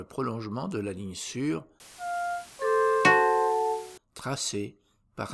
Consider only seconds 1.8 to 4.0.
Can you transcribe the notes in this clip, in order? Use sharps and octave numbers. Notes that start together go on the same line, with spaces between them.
F5
A4 C5 D6
F#4 A4 F#5 A5